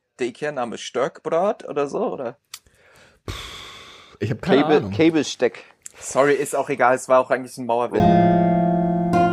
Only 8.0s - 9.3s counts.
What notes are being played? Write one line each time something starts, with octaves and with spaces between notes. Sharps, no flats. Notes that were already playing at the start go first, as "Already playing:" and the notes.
Already playing: A2 F3 G#3 F4
F4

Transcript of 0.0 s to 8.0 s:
der Ikea-Name? Störkbrat oder so, oder? Ich habe keine Cable, Ahnung. Kabelsteck. Sorry, ist auch egal, es war auch eigentlich ein Mauerwitz.